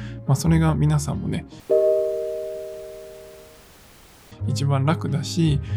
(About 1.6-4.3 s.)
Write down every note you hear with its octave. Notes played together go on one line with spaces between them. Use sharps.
G4 A#4 D#5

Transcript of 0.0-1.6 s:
まあ、それが皆さんもね、